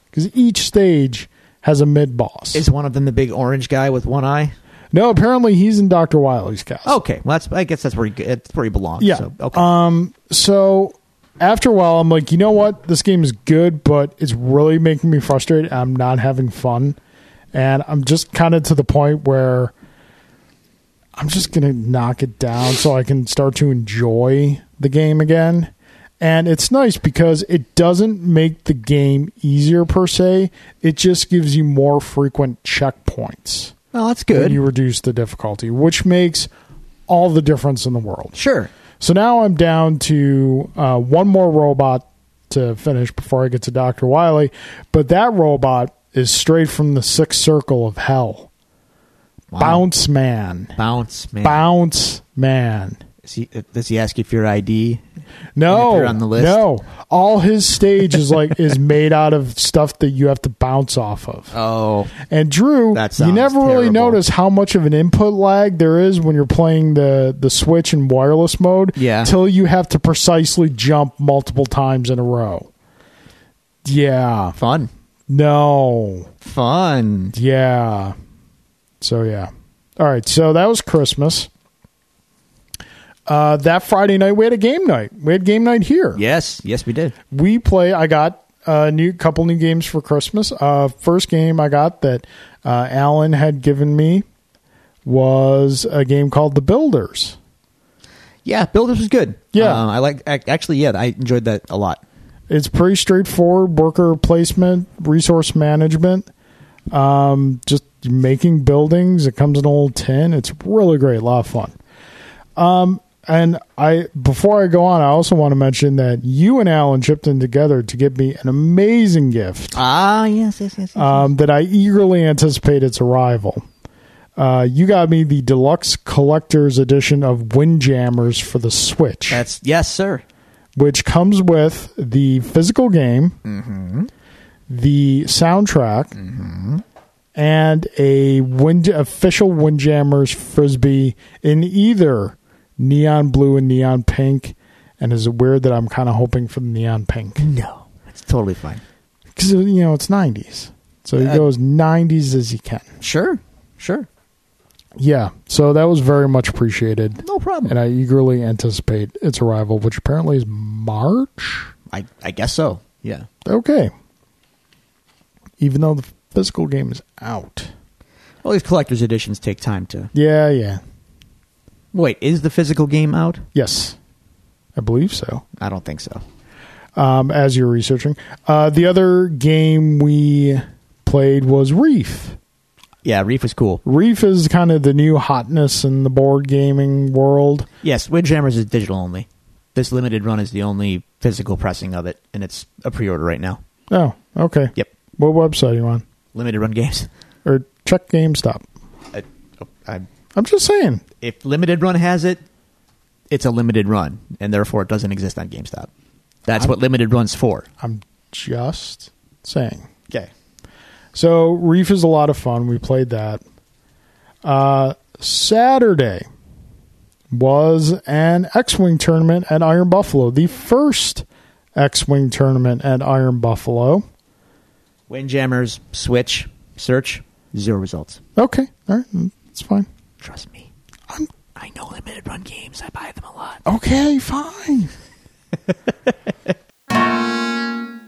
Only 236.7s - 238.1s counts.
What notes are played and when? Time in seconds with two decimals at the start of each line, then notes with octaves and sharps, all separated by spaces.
236.90 A3 A#3 C#4 F4 F#4